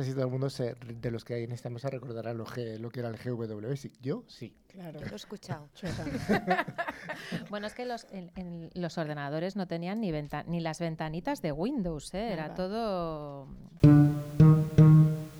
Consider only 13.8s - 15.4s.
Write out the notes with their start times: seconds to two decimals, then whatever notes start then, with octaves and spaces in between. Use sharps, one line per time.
13.84 D3
14.40 D#3
14.78 D#3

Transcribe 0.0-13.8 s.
si todo el mundo se- de los que hay en esta mesa recordará lo, G- lo que era el GWS. Yo sí. Claro. Lo he escuchado. Bueno, es que los, en, en los ordenadores no tenían ni, venta- ni las ventanitas de Windows, ¿eh? era todo,